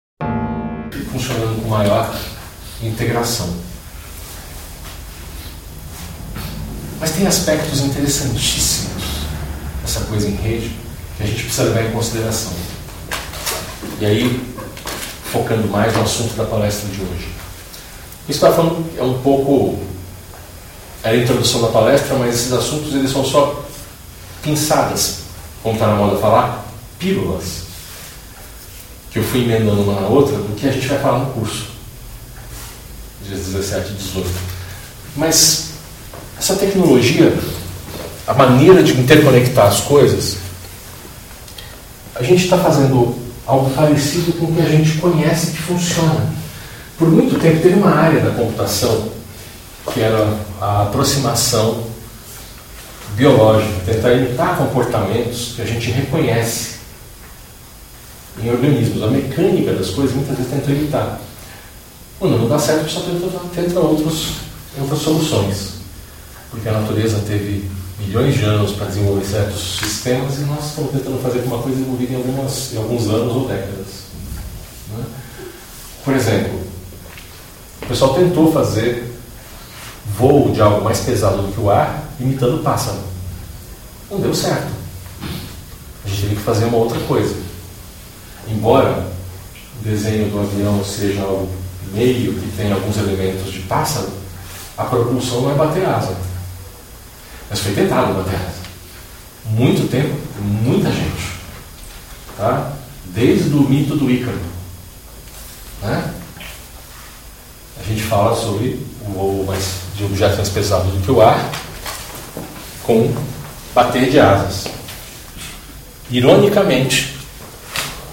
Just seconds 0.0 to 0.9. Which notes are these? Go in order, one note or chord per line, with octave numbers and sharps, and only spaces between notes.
A1 D#2